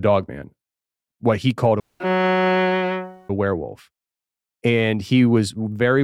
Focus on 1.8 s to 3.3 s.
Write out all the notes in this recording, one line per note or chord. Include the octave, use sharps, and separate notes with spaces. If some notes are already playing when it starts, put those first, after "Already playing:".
F#3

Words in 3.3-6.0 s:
a werewolf, and he was very